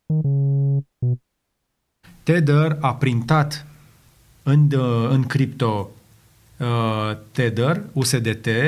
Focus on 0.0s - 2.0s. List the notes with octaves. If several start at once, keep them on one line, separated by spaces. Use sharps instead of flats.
D#3
C#3
B2